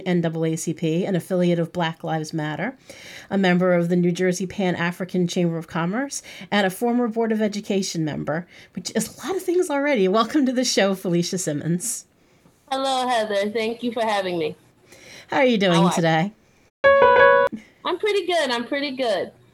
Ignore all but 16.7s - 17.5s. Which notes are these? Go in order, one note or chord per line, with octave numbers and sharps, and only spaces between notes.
C#5
B4
B4
C#5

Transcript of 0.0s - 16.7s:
NAACP, an affiliate of Black Lives Matter, a member of the New Jersey Pan African Chamber of Commerce, and a former Board of Education member, which is a lot of things already. Welcome to the show, Felicia Simmons. Hello, Heather. Thank you for having me. How are you doing today?